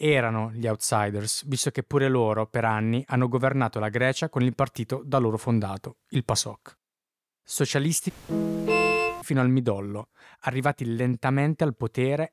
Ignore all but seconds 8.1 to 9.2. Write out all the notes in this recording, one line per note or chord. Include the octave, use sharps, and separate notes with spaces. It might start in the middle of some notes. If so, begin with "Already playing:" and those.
E3 G#3
F4 A4 E7